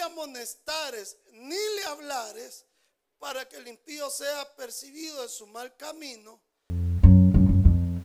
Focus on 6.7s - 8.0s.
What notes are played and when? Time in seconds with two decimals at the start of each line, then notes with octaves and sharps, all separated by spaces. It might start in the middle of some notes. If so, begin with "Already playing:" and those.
Already playing: F2
7.03 F#2
7.34 F#2
7.49 F#2
7.65 F2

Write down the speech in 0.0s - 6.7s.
amonestares ni le hablares, para que el impío sea percibido de su mal camino,